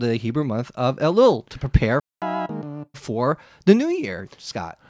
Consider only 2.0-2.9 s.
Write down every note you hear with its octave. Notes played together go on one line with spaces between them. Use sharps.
F#3 D#4 E5 F5 G#5 B5
D#3 G#3 A#3
D3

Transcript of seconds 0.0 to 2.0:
the Hebrew month of Elul to prepare